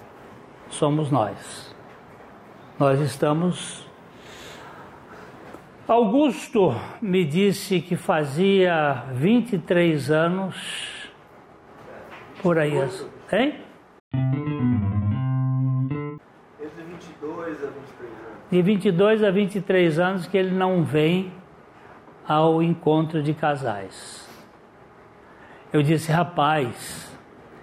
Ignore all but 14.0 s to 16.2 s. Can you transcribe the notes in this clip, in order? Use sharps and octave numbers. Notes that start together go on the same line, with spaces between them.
C3
D3
D3
B2
G#2
G2
G#2
G#2
C3
D3